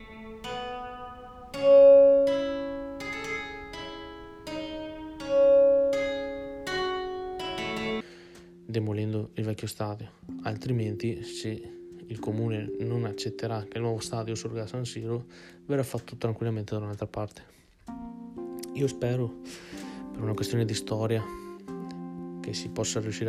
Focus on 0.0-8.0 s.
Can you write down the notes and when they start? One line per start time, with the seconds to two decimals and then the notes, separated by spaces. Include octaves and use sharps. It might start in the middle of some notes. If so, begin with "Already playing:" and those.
Already playing: A3
0.44 B3
1.54 C#4
2.27 E4
3.00 G#4
3.13 A4
3.24 G#4
3.73 E4
4.47 D#4
5.20 C#4
5.93 G#4
6.67 F#4
7.39 E4
7.58 A3
7.76 A3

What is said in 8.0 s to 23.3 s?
demolendo il vecchio stadio altrimenti se il comune non accetterà che il nuovo stadio sorga a San Siro, verrà fatto tranquillamente da un'altra parte. Io spero, per una questione di storia, che si possa riuscire